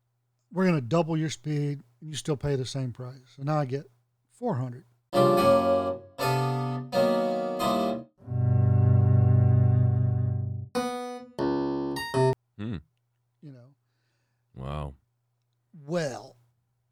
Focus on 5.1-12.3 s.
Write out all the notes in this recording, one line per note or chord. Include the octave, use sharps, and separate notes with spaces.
A#1 C#3 F3 G3 G4 C6
F#2 A2 A#3 G4 F#5 G#5
C3 B3 D4 A4 F5 D#6
D#3 F#3 A#3 B3
D#2 A#2 G3 E4 D#5 C6
G2 B2
B3
C#2
A#5
C3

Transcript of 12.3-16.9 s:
Hmm. You know, Wow. well,